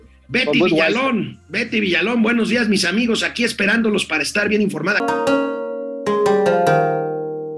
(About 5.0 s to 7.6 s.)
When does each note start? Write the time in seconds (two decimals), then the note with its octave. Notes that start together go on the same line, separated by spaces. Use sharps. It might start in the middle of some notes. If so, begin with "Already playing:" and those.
Already playing: A#3 C#4
5.08 D#4
5.27 C#4
6.06 G#3
6.26 G3
6.46 F3
6.67 D#3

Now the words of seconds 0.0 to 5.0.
Betty Villalón, Betty Villalón, buenos días mis amigos, aquí esperándolos para estar bien informada.